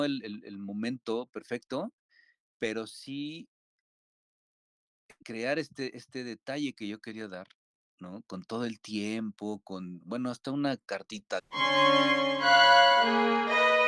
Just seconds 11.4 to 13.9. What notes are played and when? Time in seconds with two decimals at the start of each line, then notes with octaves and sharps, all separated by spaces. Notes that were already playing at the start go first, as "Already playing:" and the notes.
11.54 D3 C#4 C6 C#6
12.39 C#5 F5 B5 F#6
12.99 A#3 G#4
13.49 B4 D#5